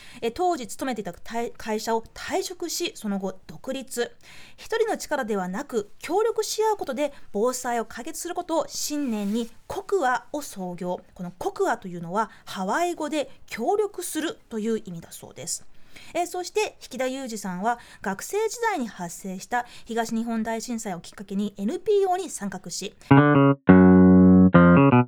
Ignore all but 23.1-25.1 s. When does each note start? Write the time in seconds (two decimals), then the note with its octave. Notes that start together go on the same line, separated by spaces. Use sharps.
23.11 C#3
23.17 D3
23.35 C#3
23.69 F#2 F#3
24.54 F2 F3
24.77 C#3
24.92 B2